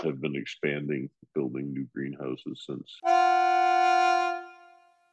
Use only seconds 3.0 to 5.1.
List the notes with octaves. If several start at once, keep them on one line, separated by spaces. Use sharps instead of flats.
F4 F#5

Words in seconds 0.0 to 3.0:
have been expanding, building new greenhouses since